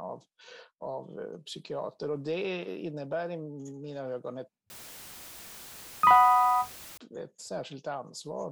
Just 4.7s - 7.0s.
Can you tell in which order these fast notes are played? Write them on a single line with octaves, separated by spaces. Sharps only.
D#6 B5 F#5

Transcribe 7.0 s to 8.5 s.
ett särskilt ansvar